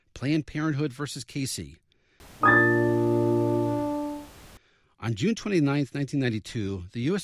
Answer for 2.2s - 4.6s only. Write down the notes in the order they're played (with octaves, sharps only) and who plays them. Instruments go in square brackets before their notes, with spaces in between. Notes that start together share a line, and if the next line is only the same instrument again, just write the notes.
[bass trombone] A#2 [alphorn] D4 [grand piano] D#6 G#6 A6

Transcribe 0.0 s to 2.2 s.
Planned Parenthood versus Casey.